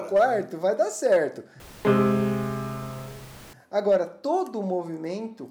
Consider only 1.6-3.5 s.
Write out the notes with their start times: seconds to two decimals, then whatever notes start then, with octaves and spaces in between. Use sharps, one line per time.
1.85 C3 G#3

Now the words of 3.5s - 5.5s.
Agora, todo o movimento.